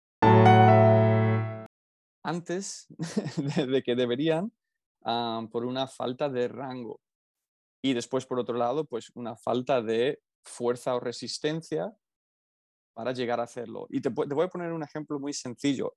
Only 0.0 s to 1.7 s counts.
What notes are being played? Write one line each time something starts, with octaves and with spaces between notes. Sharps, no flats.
A2 F#3 A5
F#5
E5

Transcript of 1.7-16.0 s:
antes de, que deberían por una falta de rango. Y después, por otro lado, pues una falta de fuerza o resistencia para llegar a hacerlo. Y te, voy a poner un ejemplo muy sencillo.